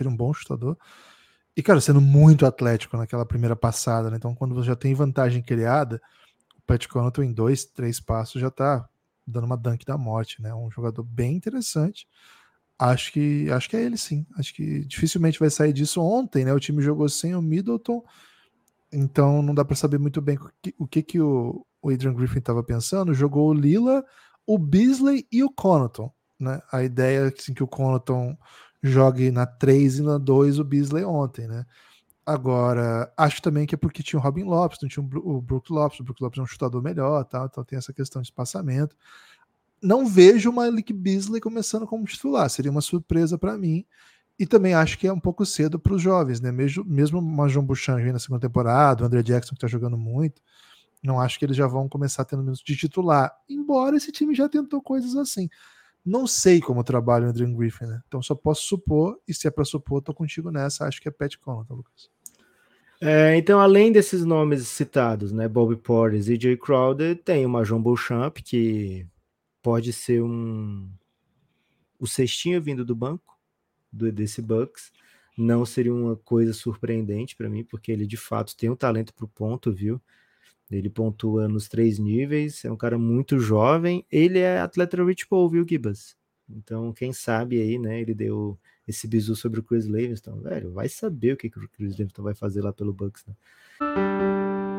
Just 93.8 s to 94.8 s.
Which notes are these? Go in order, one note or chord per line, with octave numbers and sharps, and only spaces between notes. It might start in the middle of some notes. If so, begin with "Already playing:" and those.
Already playing: D4 E6
G3
G3